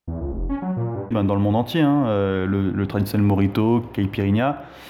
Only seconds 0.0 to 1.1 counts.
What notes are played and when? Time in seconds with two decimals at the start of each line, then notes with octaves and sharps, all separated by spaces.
0.08 E2
0.21 C#2
0.32 F1
0.49 C#4
0.62 F#3
0.77 A#2
0.95 G2